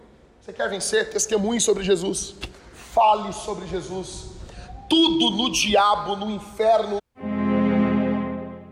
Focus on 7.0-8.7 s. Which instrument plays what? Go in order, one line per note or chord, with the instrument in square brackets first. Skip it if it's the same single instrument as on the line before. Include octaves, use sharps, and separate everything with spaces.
[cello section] F2 C3 G#3 C4